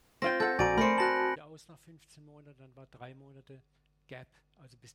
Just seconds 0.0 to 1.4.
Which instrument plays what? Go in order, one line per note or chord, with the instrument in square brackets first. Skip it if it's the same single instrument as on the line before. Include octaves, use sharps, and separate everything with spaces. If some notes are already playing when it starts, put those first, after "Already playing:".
[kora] C4 F4 G5 [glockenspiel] A#6
[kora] A4 F#5 [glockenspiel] G6
[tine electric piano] A#1 F#4 A#5 [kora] D5 [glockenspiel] G#5 D7
[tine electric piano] A3 [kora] C4 A#4 [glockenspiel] B5 A#6 C#7
[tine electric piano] F#4 A5 [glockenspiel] F#6 A#6 F#7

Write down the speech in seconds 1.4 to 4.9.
ja aus nach 15 Monaten, dann war drei Monate Gap, also bis